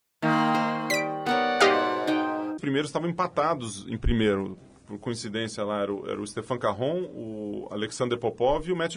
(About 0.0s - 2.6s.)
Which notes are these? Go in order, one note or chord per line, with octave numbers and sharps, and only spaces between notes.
D#3 A#3 C6
C5
G3 B6 D7
B3 A#4 C#5 D5 F#5
G#2 B2 G4 D#5 F5
D#4 G5